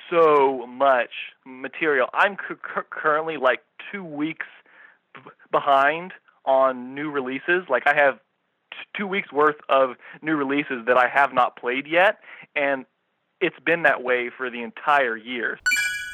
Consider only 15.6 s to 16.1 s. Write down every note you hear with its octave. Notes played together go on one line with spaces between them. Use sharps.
F#6
D7
G#6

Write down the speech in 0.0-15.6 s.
so much material. I'm cu- currently like two weeks b- behind on new releases. Like I have two weeks worth of new releases that I have not played yet, and it's been that way for the entire year.